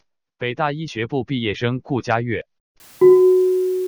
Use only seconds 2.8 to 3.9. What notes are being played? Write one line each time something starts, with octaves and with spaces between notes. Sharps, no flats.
F#4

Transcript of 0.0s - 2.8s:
北大医学部毕业生顾家月、